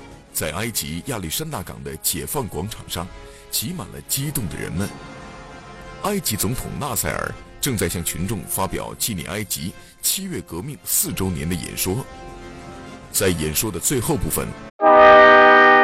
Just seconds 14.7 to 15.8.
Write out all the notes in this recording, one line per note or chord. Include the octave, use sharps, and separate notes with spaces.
B3 D#4 G4 D#5 G5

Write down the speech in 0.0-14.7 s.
在埃及亚历山大港的解放广场上。挤满了激动的人们。埃及总统纳赛尔正在向群众发表纪念埃及七月革命四周年的演说。在演说的最后部分，